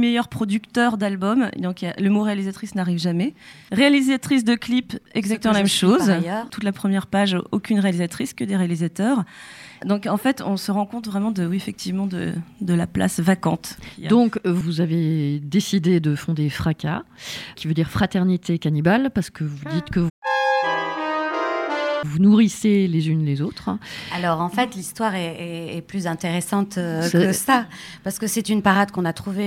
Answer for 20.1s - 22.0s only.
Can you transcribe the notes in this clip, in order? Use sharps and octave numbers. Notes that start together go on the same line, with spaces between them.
C5 G#5 A5
E3 D#4 G4 C#5 B5
D#4
E4 F4 G4 G#4 A#4 C5
D4